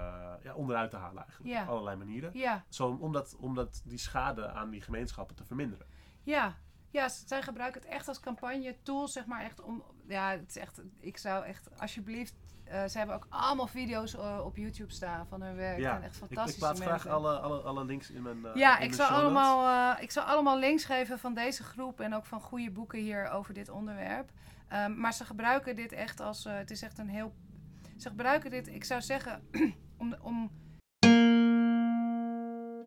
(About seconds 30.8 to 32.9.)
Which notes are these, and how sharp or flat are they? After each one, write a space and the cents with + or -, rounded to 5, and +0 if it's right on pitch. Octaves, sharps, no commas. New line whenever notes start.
A#3 +0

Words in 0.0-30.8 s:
ja, onderuit te halen eigenlijk. Ja. Op allerlei manieren. ja, Zo, om, dat, om dat, die schade aan die gemeenschappen te verminderen. ja. Ja, zij gebruiken het echt als campagne tool, zeg maar echt om. Ja, het is echt. Ik zou echt, alsjeblieft. Eh, ze hebben ook allemaal video's eh, op YouTube staan van hun werk. Ja, en echt Ik, ik fantastisch. plaats graag alle, alle, alle links in mijn. eh, Ja, in ik zal, allemaal, ik zal allemaal links geven van deze groep en ook van goede boeken hier over dit onderwerp. Ehm, maar ze gebruiken dit echt als. het is echt een heel. ze gebruiken dit, ik zou zeggen, om, om